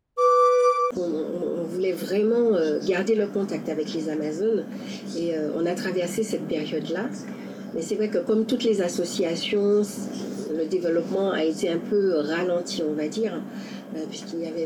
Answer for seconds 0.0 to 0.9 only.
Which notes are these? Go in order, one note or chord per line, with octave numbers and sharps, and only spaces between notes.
B4 D6